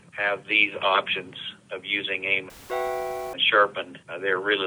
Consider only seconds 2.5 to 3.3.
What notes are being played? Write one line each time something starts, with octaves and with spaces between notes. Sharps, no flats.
F#4 B4 E5 F#5 G5